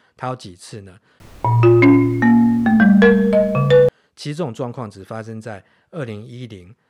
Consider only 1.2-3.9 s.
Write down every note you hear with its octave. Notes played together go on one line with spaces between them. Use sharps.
A#2
F4
C#4
A#3
A3
G3
A#4
D#5
C#3
B4